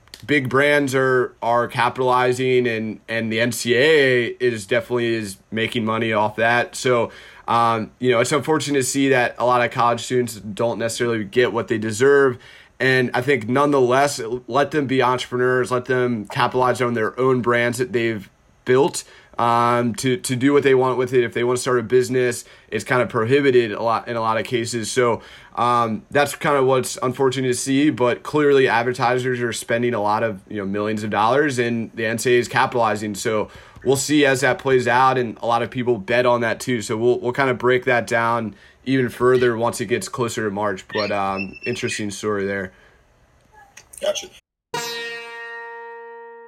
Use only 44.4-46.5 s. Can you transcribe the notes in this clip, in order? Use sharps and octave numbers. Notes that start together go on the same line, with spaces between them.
A#3 A#4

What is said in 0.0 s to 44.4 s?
big brands are are capitalizing and and the NCAA is definitely is making money off that. So um, you know it's unfortunate to see that a lot of college students don't necessarily get what they deserve. And I think nonetheless, let them be entrepreneurs, let them capitalize on their own brands that they've built um, to to do what they want with it. If they want to start a business, it's kind of prohibited a lot in a lot of cases. So um, that's kind of what's unfortunate to see. But clearly, advertisers are spending a lot of you know millions of dollars, and the NCAA is capitalizing. So we'll see as that plays out, and a lot of people bet on that too. So we'll we'll kind of break that down even further once it gets closer to March. But um, interesting story there. Gotcha.